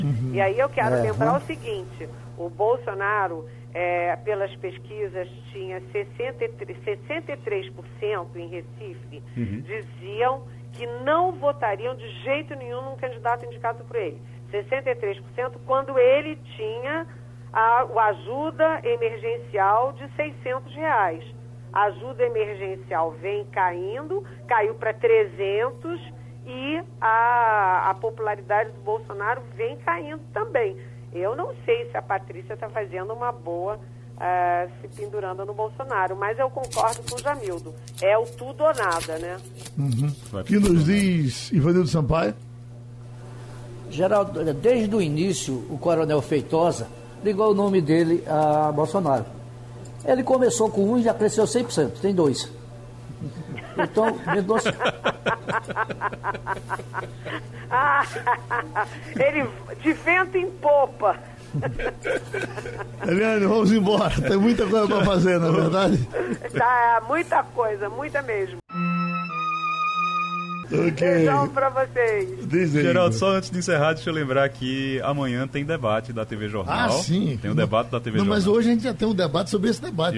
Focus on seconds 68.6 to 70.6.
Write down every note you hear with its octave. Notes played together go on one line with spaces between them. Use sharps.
F3 E6
E3 D#6
F3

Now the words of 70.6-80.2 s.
Okay. Beijão para vocês. Diz Geraldo, só antes de encerrar, deixa eu lembrar que amanhã tem debate da TV Jornal. Ah, sim. Tem um debate da TV não, Jornal. Mas hoje a gente já tem um debate sobre esse debate.